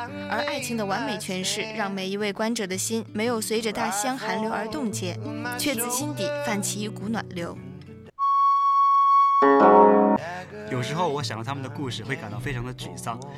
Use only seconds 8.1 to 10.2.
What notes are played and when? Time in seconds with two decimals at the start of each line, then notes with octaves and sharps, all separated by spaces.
8.19 C#6
9.42 C#3
9.60 G#2 F#3